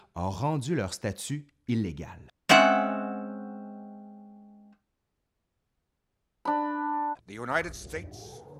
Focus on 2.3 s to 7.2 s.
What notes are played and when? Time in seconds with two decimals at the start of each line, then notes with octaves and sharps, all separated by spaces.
2.49 G#3 C4 C#4 E5 F#5
6.45 D4 B5